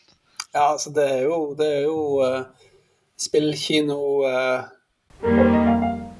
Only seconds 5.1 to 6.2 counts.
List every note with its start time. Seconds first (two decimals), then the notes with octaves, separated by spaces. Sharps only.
5.23 F2 D#3 G3 A#3 A#4
5.38 C5
5.53 D#5
5.67 F5
5.82 F5